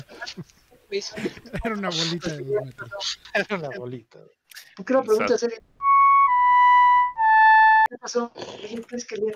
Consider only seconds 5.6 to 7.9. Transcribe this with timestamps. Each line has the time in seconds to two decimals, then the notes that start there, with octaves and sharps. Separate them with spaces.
5.83 C#6
6.28 B5
7.18 A5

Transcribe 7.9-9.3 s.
¿Qué pasó? Oye, ¿crees que